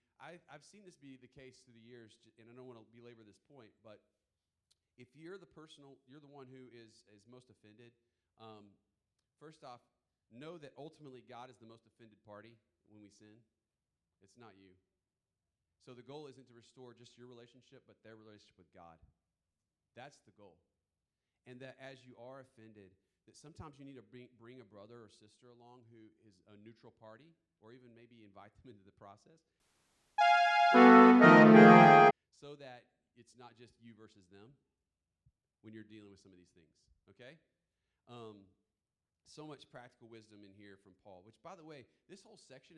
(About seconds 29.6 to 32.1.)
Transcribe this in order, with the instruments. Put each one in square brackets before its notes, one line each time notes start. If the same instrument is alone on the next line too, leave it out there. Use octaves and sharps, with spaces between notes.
[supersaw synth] F5 G#5
[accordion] G3 F#4 A4 [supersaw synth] B3
[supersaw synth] D#3 F3 A3 [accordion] A#4 D#5
[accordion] A#3 G#4 G5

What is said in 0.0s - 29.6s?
I, I've seen this be the case through the years, and I don't want to belabor this point, but if you're the personal, you're the one who is, is most offended, um, first off, know that ultimately God is the most offended party when we sin. It's not you. So the goal isn't to restore just your relationship, but their relationship with God. That's the goal. And that as you are offended, that sometimes you need to bring, a brother or sister along who is a neutral party, or even maybe invite them into the process,